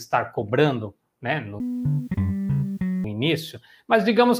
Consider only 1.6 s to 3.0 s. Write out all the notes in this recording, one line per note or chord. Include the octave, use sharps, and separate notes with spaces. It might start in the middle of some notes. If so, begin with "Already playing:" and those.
Already playing: B3
D3
F#3
F#2 G3
C#3
F#3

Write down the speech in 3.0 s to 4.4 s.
início, mas digamos